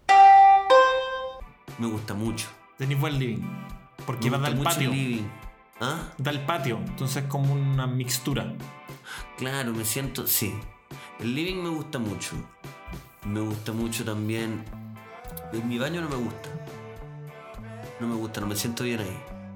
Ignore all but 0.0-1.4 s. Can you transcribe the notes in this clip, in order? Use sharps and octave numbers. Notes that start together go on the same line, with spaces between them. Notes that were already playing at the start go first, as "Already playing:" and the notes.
G4
C5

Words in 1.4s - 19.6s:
Me gusta mucho. Tenés buen living. Porque me va mucho patio. living. ¿Ah? Da el patio, entonces es como una mixtura. Claro, me siento, sí. El living me gusta mucho. Me gusta mucho también. Mi baño no me gusta. No me gusta, no me siento bien ahí.